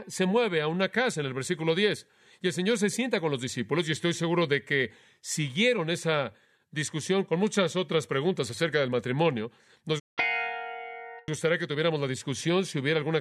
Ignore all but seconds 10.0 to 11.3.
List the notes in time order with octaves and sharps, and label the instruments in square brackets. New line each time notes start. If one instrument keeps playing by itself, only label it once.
[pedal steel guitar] A#4 F5 F#5 G#5